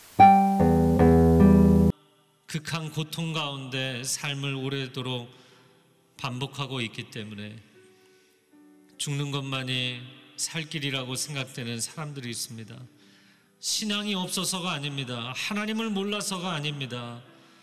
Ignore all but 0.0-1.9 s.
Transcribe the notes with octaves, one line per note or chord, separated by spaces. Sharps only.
G3 G5
E2
E2
G3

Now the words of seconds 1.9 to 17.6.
극한 고통 가운데 삶을 오래도록 반복하고 있기 때문에 죽는 것만이 살 길이라고 생각되는 사람들이 있습니다. 신앙이 없어서가 아닙니다. 하나님을 몰라서가 아닙니다.